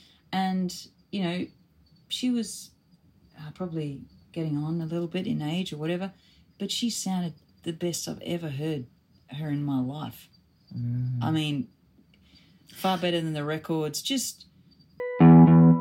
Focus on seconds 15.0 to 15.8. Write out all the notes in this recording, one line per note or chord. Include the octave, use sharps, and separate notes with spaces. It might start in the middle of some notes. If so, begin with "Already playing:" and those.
Already playing: B4
E2
E2